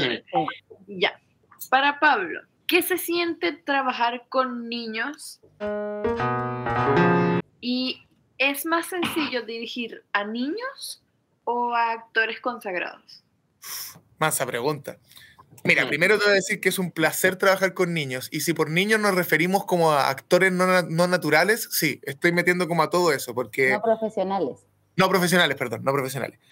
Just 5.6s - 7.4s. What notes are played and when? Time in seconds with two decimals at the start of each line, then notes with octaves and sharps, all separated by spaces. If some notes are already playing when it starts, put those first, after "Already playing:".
Already playing: G#3
6.04 A#3
6.19 B2
6.66 A#2
6.76 B2
6.86 C#3
6.96 F3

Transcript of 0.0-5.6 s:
Ya. Para Pablo, ¿qué se siente trabajar con niños?